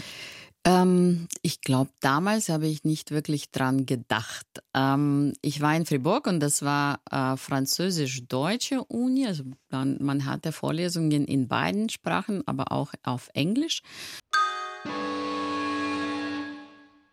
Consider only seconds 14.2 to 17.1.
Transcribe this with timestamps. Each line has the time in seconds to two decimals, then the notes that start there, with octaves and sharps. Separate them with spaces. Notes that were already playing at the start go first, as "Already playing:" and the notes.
14.33 F#4 G#4 D#5 D#6 G6
14.86 A3 D4 B4 C#5 G#5